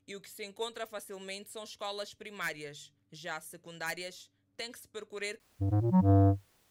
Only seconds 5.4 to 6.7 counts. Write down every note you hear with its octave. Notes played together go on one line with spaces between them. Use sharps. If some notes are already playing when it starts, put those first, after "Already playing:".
G2
G#2
A#2
F#3
G2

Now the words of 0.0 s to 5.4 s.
E o que se encontra facilmente são escolas primárias, já secundárias tem que se percorrer